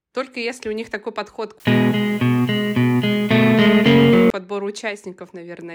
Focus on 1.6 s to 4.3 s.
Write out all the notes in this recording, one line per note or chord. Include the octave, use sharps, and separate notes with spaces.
B2 G#3
G#3
B2
G#3
B2
G#3
B2 A3
G#3
C#3 A#3
F#3